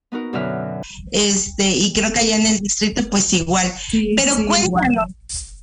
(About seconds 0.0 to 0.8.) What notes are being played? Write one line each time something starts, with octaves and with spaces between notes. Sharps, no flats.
B3 D#4 F#4 A#4
F#2 B2 D3 F#3 E5 F6